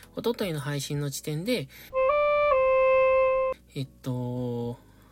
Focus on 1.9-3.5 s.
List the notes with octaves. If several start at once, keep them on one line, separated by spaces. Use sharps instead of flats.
C5
D5
C5